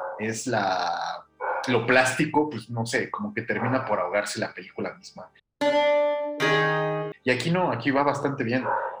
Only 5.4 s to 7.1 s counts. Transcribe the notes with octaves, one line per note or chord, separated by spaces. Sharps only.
D4
D#3 D#4 G#4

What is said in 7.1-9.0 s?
Y aquí no, aquí va bastante bien.